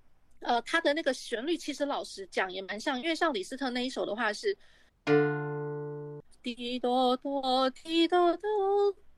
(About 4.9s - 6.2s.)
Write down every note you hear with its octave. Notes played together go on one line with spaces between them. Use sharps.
D3 D4 F4